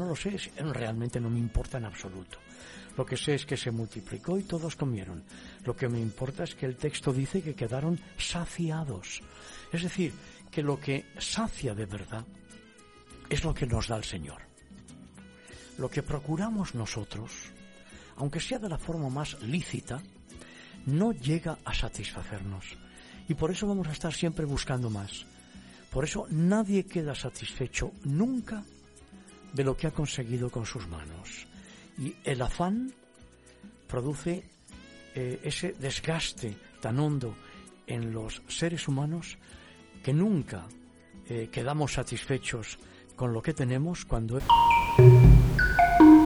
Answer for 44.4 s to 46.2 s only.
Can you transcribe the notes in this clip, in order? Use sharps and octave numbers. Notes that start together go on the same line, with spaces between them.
A#5
D7
B2
G#1
F#6
F5
D#4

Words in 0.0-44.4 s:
no lo sé, realmente no me importa en absoluto. Lo que sé es que se multiplicó y todos comieron. Lo que me importa es que el texto dice que quedaron saciados. Es decir, que lo que sacia de verdad es lo que nos da el Señor. Lo que procuramos nosotros, aunque sea de la forma más lícita, no llega a satisfacernos. Y por eso vamos a estar siempre buscando más. Por eso nadie queda satisfecho nunca de lo que ha conseguido con sus manos. Y el afán produce eh, ese desgaste tan hondo en los seres humanos que nunca eh, quedamos satisfechos con lo que tenemos cuando